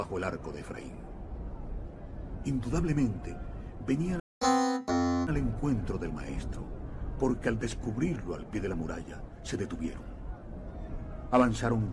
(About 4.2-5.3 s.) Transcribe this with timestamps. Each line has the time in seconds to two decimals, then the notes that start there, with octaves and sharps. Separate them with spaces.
4.42 B3 C4
4.88 F2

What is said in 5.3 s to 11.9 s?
al encuentro del maestro, porque al descubrirlo al pie de la muralla se detuvieron. Avanzaron